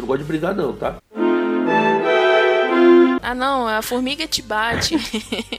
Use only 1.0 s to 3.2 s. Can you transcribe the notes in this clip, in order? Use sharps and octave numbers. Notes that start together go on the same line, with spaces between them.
A3 C4 D#4 F4
E3 G3 A3 G4 B4 A5
F#4 G#4 A4 B4 E5 G5
C4 F4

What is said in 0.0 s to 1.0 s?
Eu não gosto de brigar, não, tá?